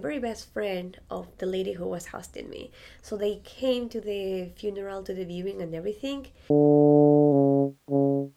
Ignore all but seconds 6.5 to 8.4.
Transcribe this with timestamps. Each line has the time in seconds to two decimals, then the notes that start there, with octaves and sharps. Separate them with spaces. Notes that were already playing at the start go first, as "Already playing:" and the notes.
Already playing: D3
7.32 C#3
7.91 C#3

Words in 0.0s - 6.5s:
very best friend of the lady who was hosting me. So they came to the funeral, to the viewing, and everything.